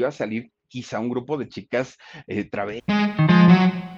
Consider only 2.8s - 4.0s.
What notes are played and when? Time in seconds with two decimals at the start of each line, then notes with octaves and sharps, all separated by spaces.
2.89 G#3
3.19 D#3
3.29 F3 G#3
3.49 F#3